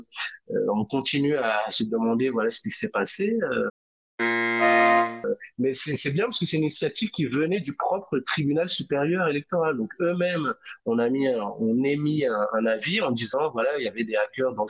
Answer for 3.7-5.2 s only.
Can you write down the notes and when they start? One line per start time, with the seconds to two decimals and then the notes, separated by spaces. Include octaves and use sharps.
4.19 A#2
4.61 F4 D#5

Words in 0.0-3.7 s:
on continue à se demander voilà ce qui s'est passé.